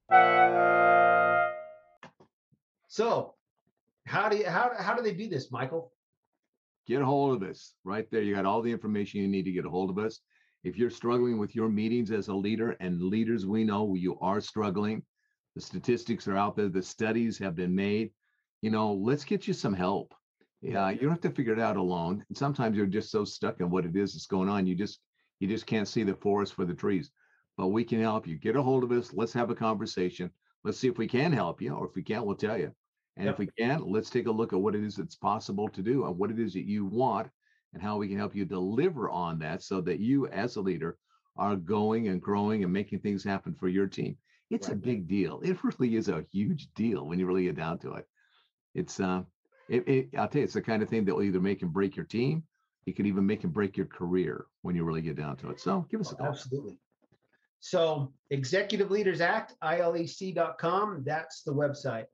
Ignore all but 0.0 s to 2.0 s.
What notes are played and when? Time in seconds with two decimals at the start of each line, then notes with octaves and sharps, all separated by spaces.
0.11 A#2 F3 E5 F#5
0.55 D#5 F5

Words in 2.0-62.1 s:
So, how do you how how do they do this, Michael? Get a hold of us right there. You got all the information you need to get a hold of us. If you're struggling with your meetings as a leader, and leaders we know you are struggling, the statistics are out there, the studies have been made. You know, let's get you some help. Yeah, you don't have to figure it out alone. And sometimes you're just so stuck in what it is that's going on, you just you just can't see the forest for the trees. But we can help you. Get a hold of us. Let's have a conversation. Let's see if we can help you, or if we can't, we'll tell you. And yep. if we can't, let's take a look at what it is that's possible to do and what it is that you want and how we can help you deliver on that so that you, as a leader, are going and growing and making things happen for your team. It's right. a big deal. It really is a huge deal when you really get down to it. It's uh, it, it, I'll tell you, it's the kind of thing that will either make and break your team. It could even make and break your career when you really get down to it. So give us a call. Absolutely. So Executive Leaders Act, ILEC.com, that's the website.